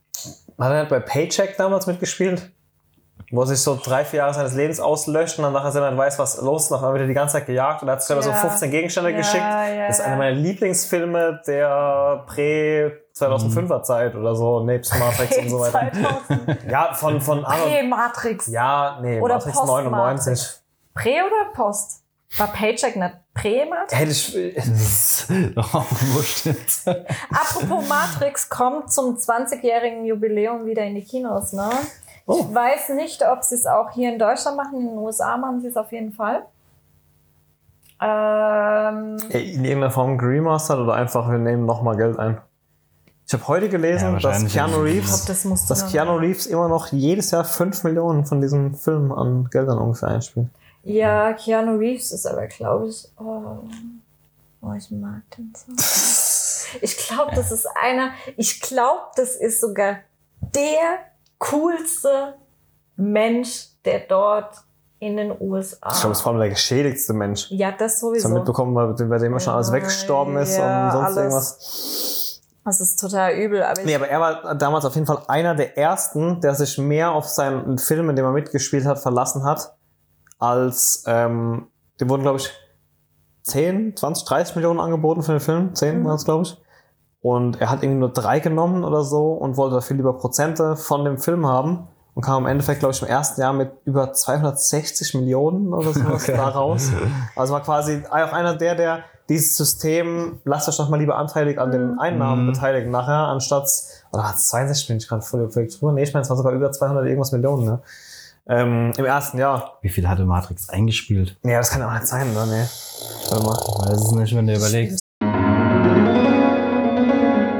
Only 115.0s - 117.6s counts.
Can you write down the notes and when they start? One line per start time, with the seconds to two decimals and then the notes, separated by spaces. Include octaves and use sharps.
115.21 G#2
115.34 F#2
115.46 G#2
115.58 A#2
115.71 F#3
115.84 F3
115.96 G#3
116.05 A#3
116.15 B3
116.24 C#4
116.72 B3
116.84 A#3
116.97 B3
117.09 C#4
117.22 A#3
117.34 G#3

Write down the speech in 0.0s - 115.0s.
hat er nicht bei Paycheck damals mitgespielt? Wo er sich so drei, vier Jahre seines Lebens auslöscht und dann nachher selber weiß, was los ist, nachher wird er die ganze Zeit gejagt und er hat sich selber Ja. so 15 Gegenstände Ja, geschickt. ja, das ist ja. einer meiner Lieblingsfilme der Prä-2005er Zeit oder so, nebst Matrix und so weiter. 2000. Ja, von, von. Prä-Matrix. Ja, nee, Oder Matrix Post-Matrix. 99. Prä oder Post? War Paycheck nicht Prä-Matrix? Hätte ich, Oh, wurscht jetzt. Apropos Matrix kommt zum 20-jährigen Jubiläum wieder in die Kinos, ne? Oh. Ich weiß nicht, ob sie es auch hier in Deutschland machen. In den USA machen sie es auf jeden Fall. Ähm, in irgendeiner Form geremastert oder einfach, wir nehmen nochmal Geld ein. Ich habe heute Ja, gelesen, dass wahrscheinlich. Keanu Reeves, glaub, das dass Keanu Reeves immer noch jedes Jahr 5 Millionen von diesem Film an Geldern ungefähr einspielt. ja, Keanu Reeves ist aber, glaube ich, oh, oh, ich mag den so. Ich glaube, das ist einer, ich glaube, das ist sogar der coolste Mensch, der dort in den USA. Ich glaube, das ist vor allem der geschädigste Mensch. ja, das Ich habe sowieso. mitbekommen, bei dem, dem schon alles Ja, weggestorben ist ja, und sonst alles. irgendwas. Das ist total übel, aber Nee, aber er war damals auf jeden Fall einer der ersten, der sich mehr auf seinen Film, in dem er mitgespielt hat, verlassen hat, als, ähm, dem wurden, glaube ich, 10, 20, 30 Millionen angeboten für den Film. 10 Mhm. waren es, glaube ich. Und er hat irgendwie nur drei genommen oder so und wollte da viel lieber Prozente von dem Film haben und kam im Endeffekt, glaube ich, im ersten Jahr mit über 260 Millionen oder sowas Okay. da raus. Also war quasi auch einer der, der dieses System, lasst euch doch mal lieber anteilig an den Einnahmen Mhm. beteiligen nachher, anstatt, oder hat es 62, bin ich gerade voll drüber. Nee, ich meine, es war sogar über 200 irgendwas Millionen, ne? Ähm, Im ersten Jahr. Wie viel hatte Matrix eingespielt? Nee, das kann ja auch nicht sein, oder? Nee. Warte mal. Weiß es nicht, wenn du überlegst.